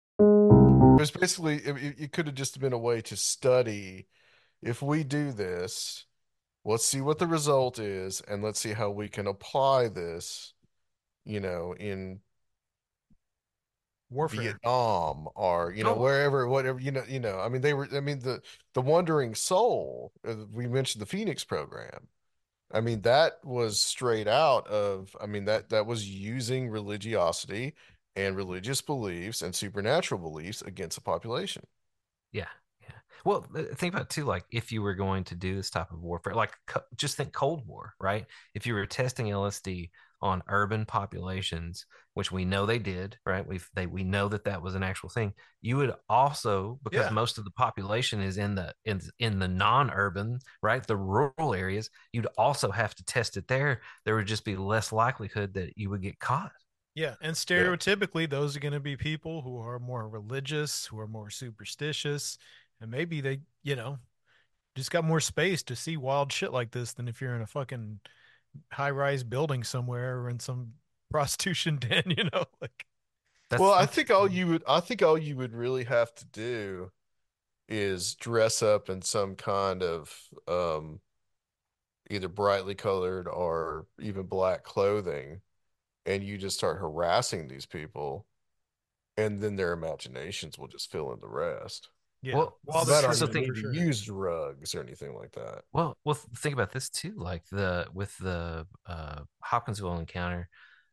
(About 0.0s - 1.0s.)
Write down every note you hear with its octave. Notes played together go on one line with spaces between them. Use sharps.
G#3
C2
C3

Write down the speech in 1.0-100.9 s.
it was basically. It, it- it could have just been a way to study. If we do this, let's see what the result is, and let's see how we can apply this. You know, in Warfare. Vietnam or you know Oh. wherever, whatever. You know, you know. I mean, they were. I mean, the the Wandering Soul. uh, We mentioned the Phoenix program. I mean, that was straight out of, I mean, that that was using religiosity and religious beliefs and supernatural beliefs against the population. Yeah, yeah. Well, think about it too. Like, if you were going to do this type of warfare, like co- just think Cold War, right? If you were testing LSD on urban populations, which we know they did, right? We they we know that that was an actual thing. You would also, because Yeah. most of the population is in the in in the non-urban, right, the rural areas, you'd also have to test it there. There would just be less likelihood that you would get caught. Yeah, and stereotypically, those are going to be people who are more religious, who are more superstitious, and maybe they, you know, just got more space to see wild shit like this than if you're in a fucking high-rise building somewhere or in some prostitution den, you know, like That's, Well, I that's- think all you would, I think all you would really have to do is dress up in some kind of um, either brightly colored or even black clothing, and you just start harassing these people, and then their imaginations will just fill in the rest. yeah. Well, While so- they're But so are treating you need to sure. use drugs or anything like that? Well, well, th- think about this too. Like the with the uh, Hopkinsville encounter,